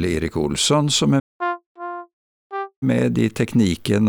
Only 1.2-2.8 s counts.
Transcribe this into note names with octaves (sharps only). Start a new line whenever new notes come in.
F4
F4
G4